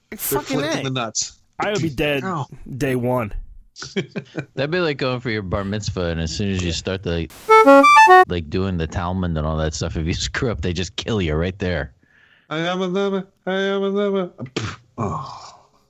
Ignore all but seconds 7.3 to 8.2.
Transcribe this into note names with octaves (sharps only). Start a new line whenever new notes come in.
A4
C#4
D6
A5
F#4